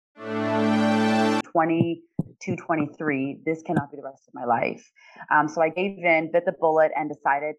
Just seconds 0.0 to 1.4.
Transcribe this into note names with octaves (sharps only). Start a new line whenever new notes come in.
A2 A3 D4
G5
A5